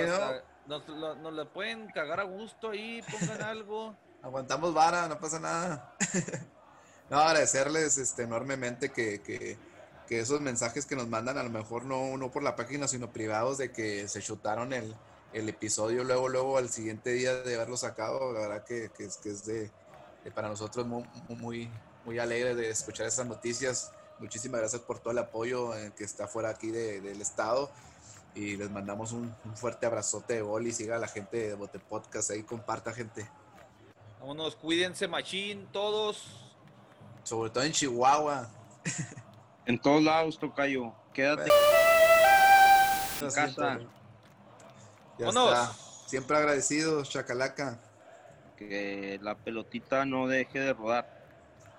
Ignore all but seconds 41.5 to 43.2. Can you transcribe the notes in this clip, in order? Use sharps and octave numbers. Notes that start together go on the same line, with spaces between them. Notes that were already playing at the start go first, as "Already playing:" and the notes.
Already playing: D5
E5
G5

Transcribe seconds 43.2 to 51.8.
Bueno, en casa. Ya Vámonos. está. Siempre agradecidos, Chacalaca. Que la pelotita no deje de rodar.